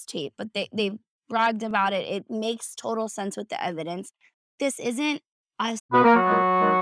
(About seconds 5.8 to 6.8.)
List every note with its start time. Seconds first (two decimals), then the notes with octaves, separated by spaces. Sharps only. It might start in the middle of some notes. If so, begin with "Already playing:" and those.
5.93 B2 A#3 B3 B4
6.03 A#3 A#4
6.15 F#3 F#4
6.26 A#2 G#3 B3
6.59 D#3 G#3 B3